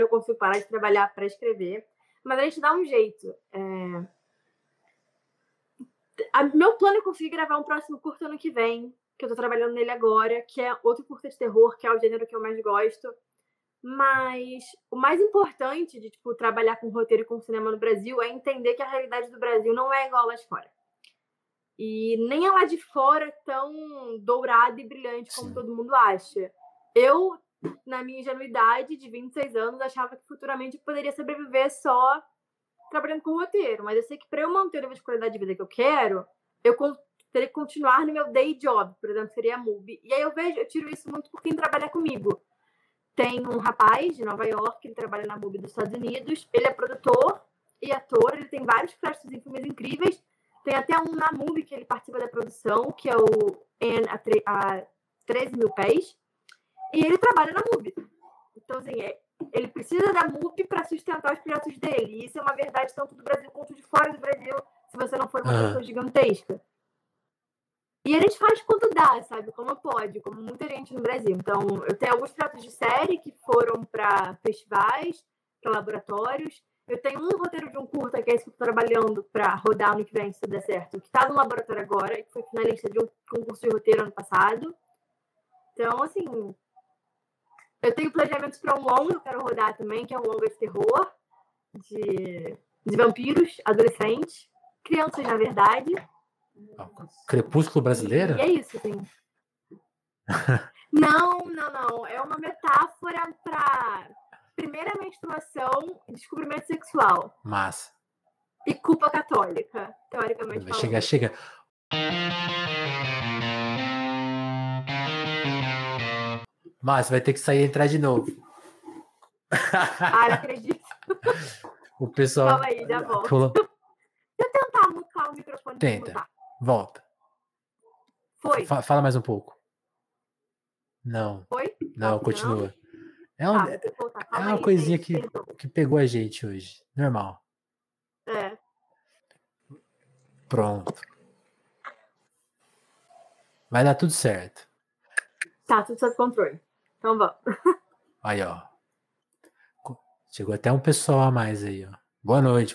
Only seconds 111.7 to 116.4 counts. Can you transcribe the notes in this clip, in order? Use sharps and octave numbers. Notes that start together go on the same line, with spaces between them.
D#3
F3
F3
F3
D#3
C#3
C3
A#2
A#2
C3
C#3
D#3
D#3
C#3
C3
A#2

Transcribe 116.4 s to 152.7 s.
Mas vai ter que sair e entrar de novo. Ah, não acredito. O pessoal. Calma aí, já volto. Pula... Deixa eu tentar mutar o microfone. Tenta. Volta. Foi. Fala mais um pouco. Não. Foi? Não, continua. É, um, tá, é uma aí, coisinha que, que pegou a gente hoje. Normal. É. Pronto. Vai dar tudo certo. Tá, tudo sob controle. Então vamos. Aí, ó. Chegou até um pessoal a mais aí, ó. Boa noite.